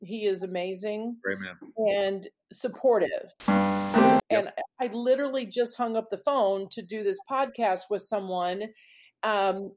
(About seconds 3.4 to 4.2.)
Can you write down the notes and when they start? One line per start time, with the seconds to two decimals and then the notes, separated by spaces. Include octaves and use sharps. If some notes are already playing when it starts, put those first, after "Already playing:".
3.48 G2
3.94 D#3 A3 C4 G4